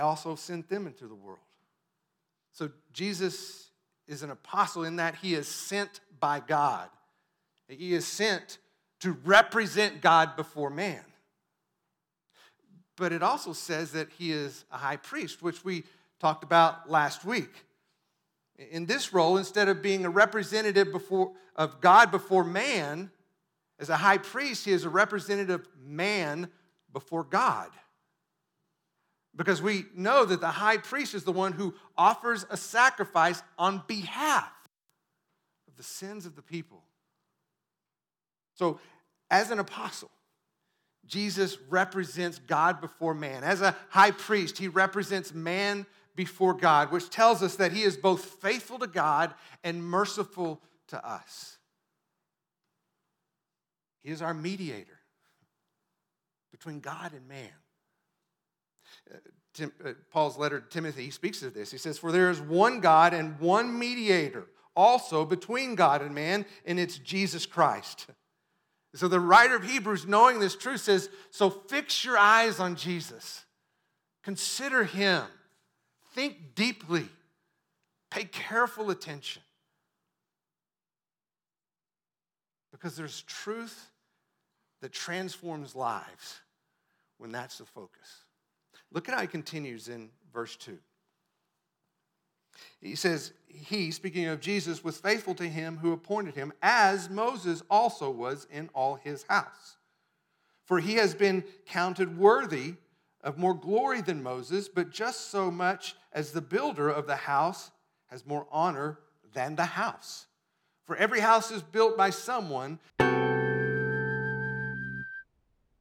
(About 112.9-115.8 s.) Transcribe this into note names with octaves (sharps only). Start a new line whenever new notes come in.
C2 C3 B3 F#4 A4 G5 G6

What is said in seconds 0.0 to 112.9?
also sent them into the world. So Jesus is an apostle in that he is sent by God. He is sent to represent God before man. But it also says that he is a high priest, which we talked about last week. In this role, instead of being a representative before, of God before man, as a high priest, he is a representative man before God. Because we know that the high priest is the one who offers a sacrifice on behalf of the sins of the people. So, as an apostle, Jesus represents God before man. As a high priest, he represents man before God, which tells us that he is both faithful to God and merciful to us. He is our mediator between God and man. Tim, uh, Paul's letter to Timothy, he speaks of this. He says, For there is one God and one mediator also between God and man, and it's Jesus Christ. So the writer of Hebrews, knowing this truth, says, So fix your eyes on Jesus, consider him Think deeply, pay careful attention. Because there's truth that transforms lives when that's the focus. Look at how he continues in verse 2. He says, He, speaking of Jesus, was faithful to him who appointed him, as Moses also was in all his house. For he has been counted worthy of more glory than Moses, but just so much as the builder of the house has more honor than the house. For every house is built by someone,